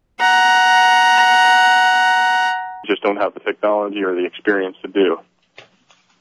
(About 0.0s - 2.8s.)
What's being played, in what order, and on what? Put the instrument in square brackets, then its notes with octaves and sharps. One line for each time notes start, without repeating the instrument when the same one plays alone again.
[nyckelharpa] F#5 A#5